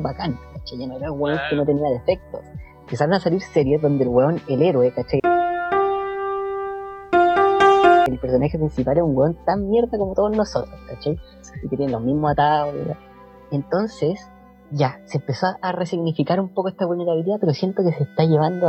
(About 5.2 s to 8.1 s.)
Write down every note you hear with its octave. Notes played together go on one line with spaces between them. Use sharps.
F4
G4
F4
G4
G4
F4